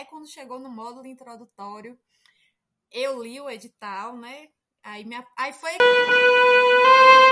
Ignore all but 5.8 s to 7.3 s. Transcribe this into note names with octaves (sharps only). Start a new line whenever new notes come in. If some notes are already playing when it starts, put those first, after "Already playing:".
Already playing: B4
B4
C5